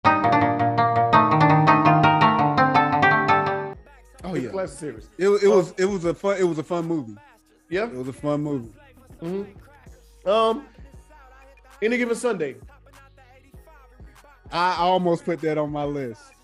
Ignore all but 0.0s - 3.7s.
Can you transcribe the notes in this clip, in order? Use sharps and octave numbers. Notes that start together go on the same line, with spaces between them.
G3 D#4
A#2
D4
A#2
A#2
A#3
A#2
A3 D#4
D#3
D4
D#3
A3 D#4
D#3 F4
D#3 A#4
A3 A#4
D3
C4
D3 A4
D3
G4
A3
G3 A4
G3